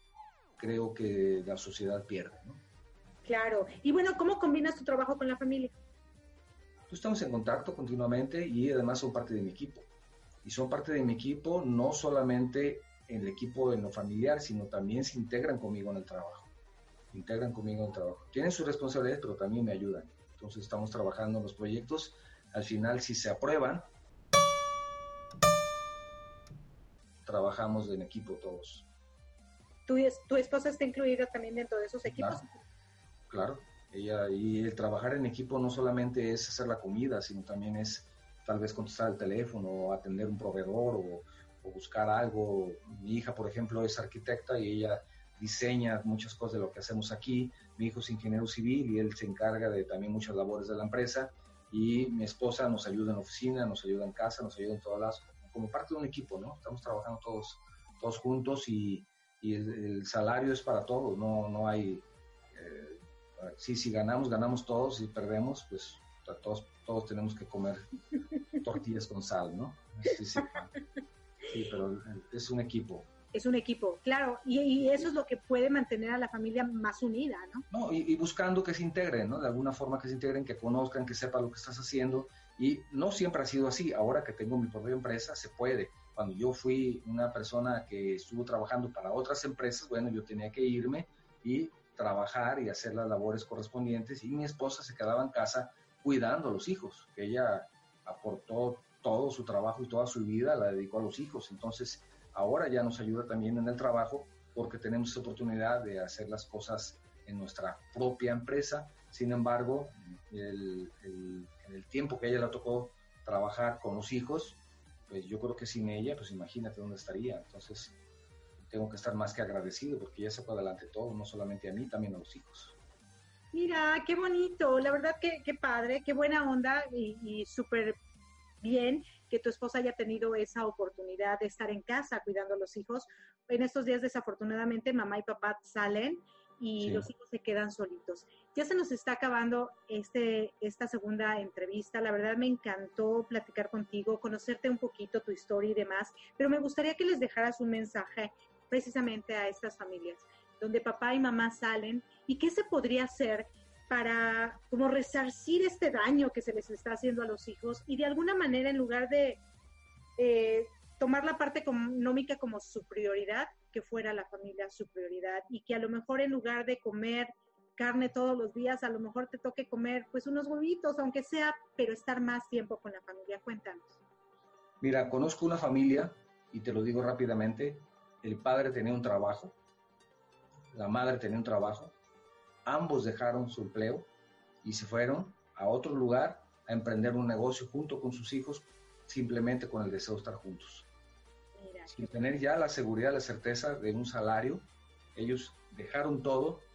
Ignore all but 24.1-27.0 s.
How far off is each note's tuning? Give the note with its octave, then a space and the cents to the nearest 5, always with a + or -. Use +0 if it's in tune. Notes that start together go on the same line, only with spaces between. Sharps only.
D5 -45
D5 +20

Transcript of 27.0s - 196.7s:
trabajamos en equipo todos. ¿Tu, tu esposa está incluida también dentro de esos equipos? Claro, claro. Ella, y el trabajar en equipo no solamente es hacer la comida, sino también es tal vez contestar el teléfono atender un proveedor o, buscar algo. Mi hija, por ejemplo, es arquitecta y ella diseña muchas cosas de lo que hacemos aquí. Mi hijo es ingeniero civil y él se encarga de también muchas labores de la empresa. Y mi esposa nos ayuda en la oficina, nos ayuda en casa, nos ayuda en todas las, como parte de un equipo, ¿no? Estamos trabajando todos, todos juntos y, el, salario es para todos, no, no hay, eh, sí, si ganamos, ganamos todos, si perdemos, pues todos, todos tenemos que comer tortillas con sal, ¿no? Sí, sí, sí, pero es un equipo. Es un equipo, claro, y, eso es lo que puede mantener a la familia más unida, ¿no? No, y, buscando que se integren, ¿no? De alguna forma que se integren, que conozcan, que sepan lo que estás haciendo. Y no siempre ha sido así. Ahora que tengo mi propia empresa, se puede. Cuando yo fui una persona que estuvo trabajando para otras empresas, bueno, yo tenía que irme y trabajar y hacer las labores correspondientes y mi esposa se quedaba en casa cuidando a los hijos, que ella aportó todo su trabajo y toda su vida la dedicó a los hijos. Entonces, ahora ya nos ayuda también en el trabajo porque tenemos esa oportunidad de hacer las cosas en nuestra propia empresa. Sin embargo, el, el tiempo que ella le tocó trabajar con los hijos, pues yo creo que sin ella, pues imagínate dónde estaría. Entonces, tengo que estar más que agradecido porque ella sacó adelante todo, no solamente a mí, también a los hijos. Mira, qué bonito, la verdad que qué padre, qué buena onda y, súper bien que tu esposa haya tenido esa oportunidad de estar en casa cuidando a los hijos. En estos días, desafortunadamente, mamá y papá salen y los hijos se quedan solitos. Ya se nos está acabando este, esta segunda entrevista. La verdad me encantó platicar contigo, conocerte un poquito, tu historia y demás, pero me gustaría que les dejaras un mensaje precisamente a estas familias, donde papá y mamá salen y qué se podría hacer para como resarcir este daño que se les está haciendo a los hijos y de alguna manera en lugar de eh, tomar la parte económica como su prioridad, que fuera la familia su prioridad y que a lo mejor en lugar de comer carne todos los días, a lo mejor te toque comer pues unos huevitos, aunque sea, pero estar más tiempo con la familia. Cuéntanos. Mira, conozco una familia y te lo digo rápidamente, el padre tenía un trabajo, la madre tenía un trabajo, ambos dejaron su empleo y se fueron a otro lugar a emprender un negocio junto con sus hijos, simplemente con el deseo de estar juntos. Sin tener ya la seguridad, la certeza de un salario, ellos dejaron todo,